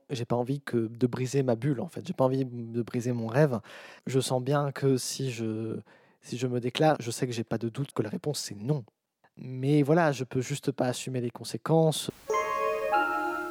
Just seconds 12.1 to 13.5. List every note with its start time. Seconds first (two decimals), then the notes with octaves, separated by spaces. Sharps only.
12.30 A4 C#5 D#5 C6
12.92 D#4 F4 G#5 E6 F6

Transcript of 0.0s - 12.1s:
J'ai pas envie que de briser ma bulle, en fait. J'ai pas envie de briser mon rêve. Je sens bien que si je si je me déclare, je sais que j'ai pas de doute que la réponse c'est non. Mais voilà, je peux juste pas assumer les conséquences.